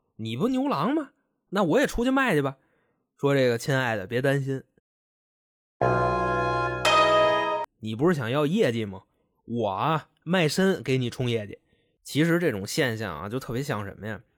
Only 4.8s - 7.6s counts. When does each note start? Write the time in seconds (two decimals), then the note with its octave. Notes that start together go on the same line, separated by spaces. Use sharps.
5.81 B1 F4 G#5
6.85 E4 G#4 D#5 A#5